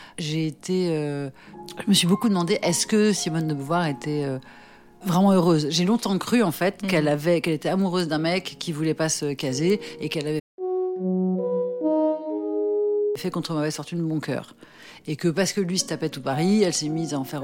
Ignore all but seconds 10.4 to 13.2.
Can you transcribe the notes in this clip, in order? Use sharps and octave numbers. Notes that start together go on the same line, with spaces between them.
F#4
F#3
B4
D#4
G#4